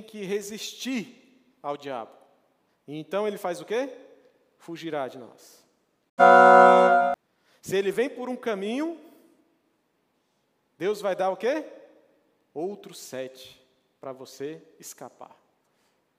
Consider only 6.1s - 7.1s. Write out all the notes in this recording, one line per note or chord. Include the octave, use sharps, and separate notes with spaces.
F#3 B3 F5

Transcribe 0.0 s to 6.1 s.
que resistir ao diabo. E então ele faz o quê? Fugirá de nós.